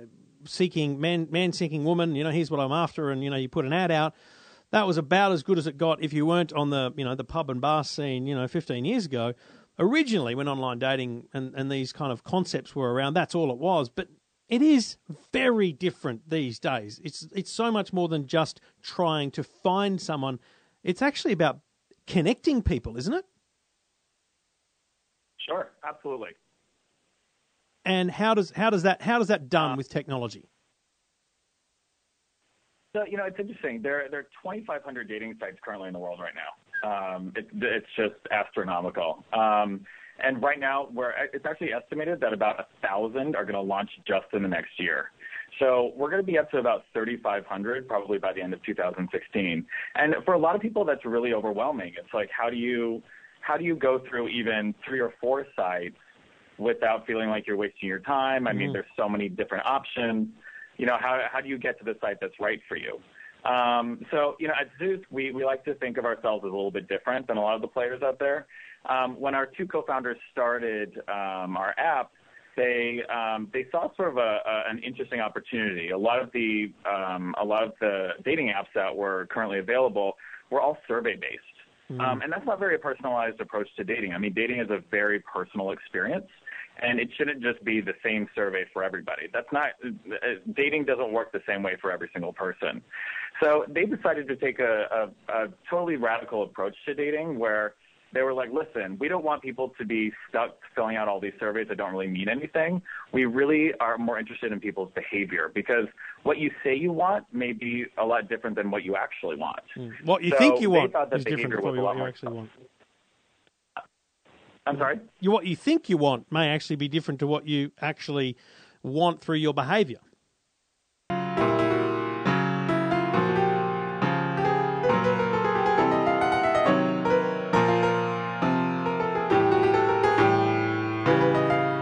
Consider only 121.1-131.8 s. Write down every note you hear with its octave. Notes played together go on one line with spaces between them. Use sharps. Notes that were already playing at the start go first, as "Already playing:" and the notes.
Already playing: C#3 F#3 F4
A#2 G3 E4
E4
E4
F#4
C#3 F#3
E4
F4
A#2 F3 F#4
F#4
G4
C#3 F3
G4
G#4
B4
A#2 F#3 A#4
B4
A#4
A4
G#4
G4
G#4
C3 E3 G3 A4
D#5
F5
F#5
F#5
E5
D#5
C3 D#3 F#3 C#5
A#4
B4
A#2 F3 A#4
F4
A#4
C3 F3
A#4
A4
G#4
A2 E3 G3 G4
G4
F#4
G4
A4
A#4
G#4
A2 E3 G3 G4
C#3 E3 G3 B4
B4
D#5
F5